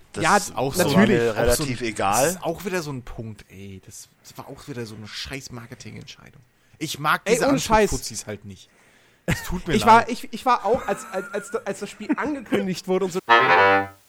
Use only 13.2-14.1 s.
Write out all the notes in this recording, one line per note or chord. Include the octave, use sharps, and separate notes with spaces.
A#2
C3
F2
G2